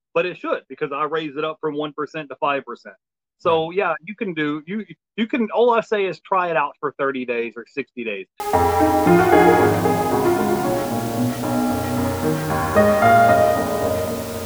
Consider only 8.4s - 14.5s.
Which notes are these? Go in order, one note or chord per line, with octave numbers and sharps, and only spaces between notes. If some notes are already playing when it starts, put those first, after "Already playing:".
Already playing: G#4
F2
D#4
F3 F4
F#4
D#4 G#4
A#4
G#1
G#1 G#4
C#2 F#4
F4
G#3 F#4
F#4
B1 C#5
A#2
B2
B1
F#2
F#2
D#3
D#2
G#3 D#5
A#2 F5
F1 D#5
F1
F#2
A#3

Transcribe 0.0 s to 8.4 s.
but it should because I raised it up from 1% to 5%. So yeah, you can do you you can all I say is try it out for 30 days or 60 days.